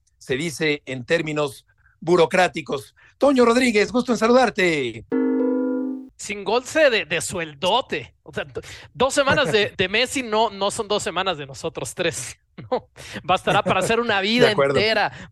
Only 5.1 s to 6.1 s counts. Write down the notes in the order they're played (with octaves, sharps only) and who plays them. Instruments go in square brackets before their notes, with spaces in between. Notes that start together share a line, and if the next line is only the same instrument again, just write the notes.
[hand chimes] C4 D#4 G#4 A#4
B4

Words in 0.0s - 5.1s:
se dice en términos burocráticos. Toño Rodríguez, gusto en saludarte.